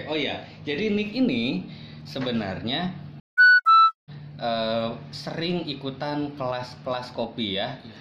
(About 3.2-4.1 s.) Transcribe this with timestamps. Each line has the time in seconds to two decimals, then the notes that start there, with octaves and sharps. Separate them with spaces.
3.38 F#6
3.66 E6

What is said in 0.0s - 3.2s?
Oh iya. Jadi Nick ini sebenarnya